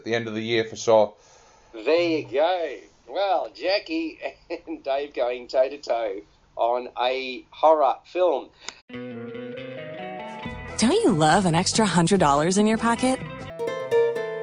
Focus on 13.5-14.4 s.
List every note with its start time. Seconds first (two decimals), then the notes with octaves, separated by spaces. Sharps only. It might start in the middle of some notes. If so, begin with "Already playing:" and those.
Already playing: E3
13.59 A#4
13.67 A4 C5
13.80 C3
13.91 A#4 D5
14.15 E3 A4 C5